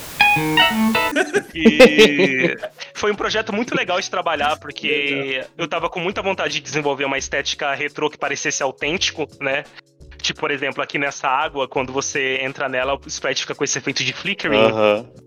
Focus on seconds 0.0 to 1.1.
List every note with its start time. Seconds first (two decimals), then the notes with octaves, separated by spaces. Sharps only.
0.21 G#5
0.36 D#3
0.57 E5 F#5 A#5
0.70 A3
0.95 D#4 A4 B4 E5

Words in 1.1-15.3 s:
E foi um projeto muito legal de trabalhar, porque eu tava com muita vontade de desenvolver uma estética retrô que parecesse autêntico, né? Tipo, por exemplo, aqui nessa água, quando você entra nela, o sprite fica com esse efeito de flickering uh -huh.